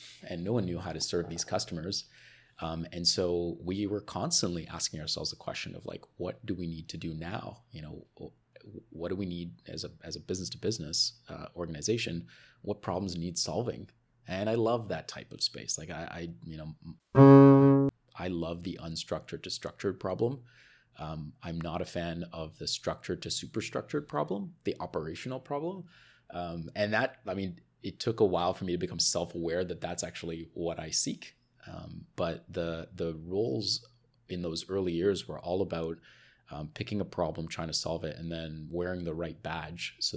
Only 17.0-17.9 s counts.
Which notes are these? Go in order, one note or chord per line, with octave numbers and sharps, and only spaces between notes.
C#3